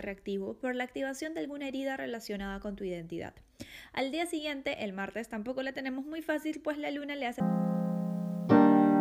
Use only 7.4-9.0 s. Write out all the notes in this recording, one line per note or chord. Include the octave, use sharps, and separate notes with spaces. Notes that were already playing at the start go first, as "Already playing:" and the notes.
Already playing: F3 G#3 C4
D#3 G3 A#3 D4